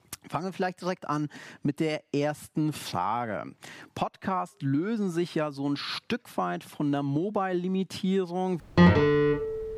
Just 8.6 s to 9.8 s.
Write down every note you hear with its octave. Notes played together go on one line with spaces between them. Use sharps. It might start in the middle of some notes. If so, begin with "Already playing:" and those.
F3
G#2
D3